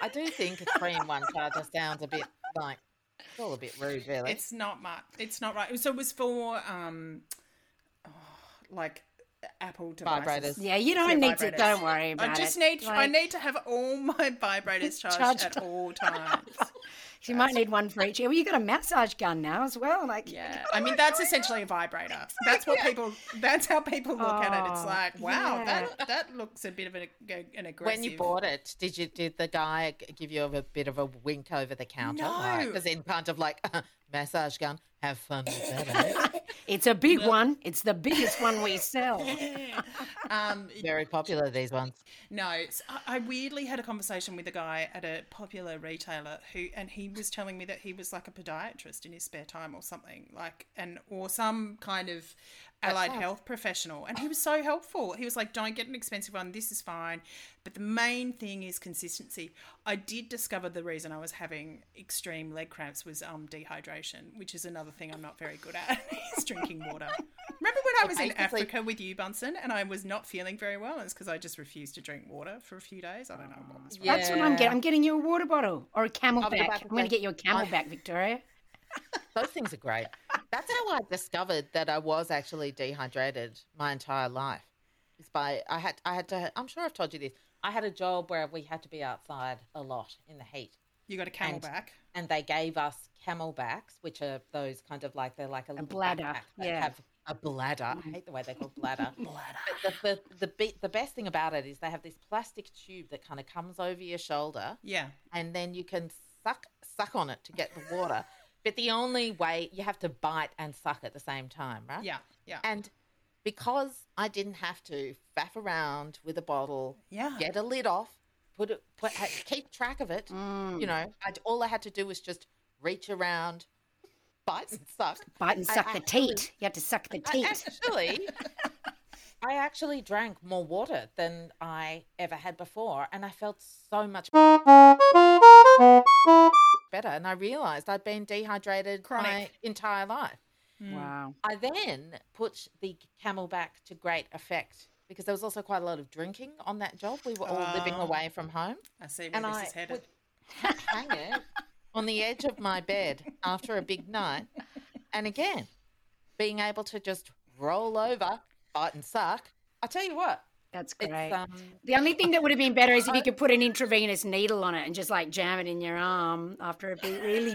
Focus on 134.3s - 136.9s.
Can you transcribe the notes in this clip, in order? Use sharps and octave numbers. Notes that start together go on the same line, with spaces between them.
D#4
C#4
C#5
F4
A#4
C5
B3
C#6
E4
D6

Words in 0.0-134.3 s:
I do think a three in one charger sounds a bit like it's all a bit rude, really. It's not much. It's not right. So it was for um, oh, like Apple devices. Vibrators. Yeah, you don't Yeah, need to. Don't worry about it. I just it. need. I need to have all my vibrators charged Charged at all times. You might need one for each. Well, you got a massage gun now as well. Like, Yeah, I mean that's essentially a vibrator. That's what people. That's how people look at it. It's Oh, like, wow, yeah. that that looks a bit of an, an aggressive. when you bought it, did you did the guy give you a bit of a wink over the counter? No. Because in kind of like massage gun, have fun with that. eh?" It's a big one. It's the biggest one we sell. um, Very popular these ones. No, I I weirdly had a conversation with a guy at a popular retailer who, and he was telling me that he was like a podiatrist in his spare time or something, like, and or some kind of allied right. health professional, and he was so helpful. He was like, "Don't get an expensive one. This is fine." But the main thing is consistency. I did discover the reason I was having extreme leg cramps was um, dehydration, which is another thing I'm not very good at. is drinking water. Remember when I was in Africa with you, Bunsen, and I was not feeling very well? It's because I just refused to drink water for a few days. I don't know what was wrong. That's what I'm getting. I'm getting you a water bottle or a was CamelBak. I'm going to get you a CamelBak, Victoria. Those things are great. That's how I discovered that I was actually dehydrated my entire life. It's by I had I had to. I'm sure I've told you this. I had a job where we had to be outside a lot in the heat. You got a CamelBak. and they gave us CamelBaks, which are those kind of like they're like a, little bladder, backpack yeah. have a bladder. Mm. I hate the way they call bladder. bladder. The, the, the, be- the best thing about it is they have this plastic tube that kind of comes over your shoulder, Yeah. and then you can suck suck on it to get the water. But the only way you have to bite and suck at the same time, right? Yeah. Yeah. And because I didn't have to faff around with a bottle, Yeah. get a lid off, put it, put, keep track of it. Mm. You know, I, all I had to do was just reach around, bite and suck. Bite and I suck the actually- teat. You have to suck the I teat. actually, I actually drank more water than I ever had before, and I felt so much